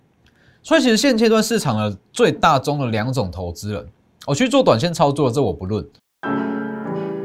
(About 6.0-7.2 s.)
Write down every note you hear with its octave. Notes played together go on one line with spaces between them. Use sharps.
C#2 C#3 F#3 A3 C#4 E6 G6
C#3 E3 G3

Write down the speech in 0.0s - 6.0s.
所以其实现阶段市场的最大宗的两种投资人，我去做短线操作，这我不论。